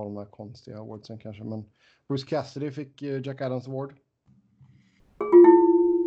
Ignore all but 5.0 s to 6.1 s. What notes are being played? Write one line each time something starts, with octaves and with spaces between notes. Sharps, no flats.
G#4
F4
E4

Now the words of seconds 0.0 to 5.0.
de här konstiga awardsen kanske, men Bruce Cassidy fick uh, Jack Adams Award.